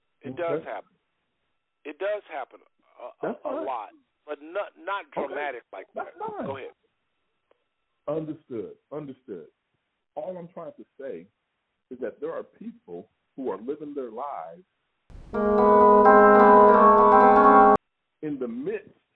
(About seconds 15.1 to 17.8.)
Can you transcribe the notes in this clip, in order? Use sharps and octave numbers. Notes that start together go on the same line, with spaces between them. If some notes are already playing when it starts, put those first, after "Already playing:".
G#3 A#3
B3
B3
G#3 C4
A#3 B3
A#3
G#3 A3
B3
C4
B3
C#4
C4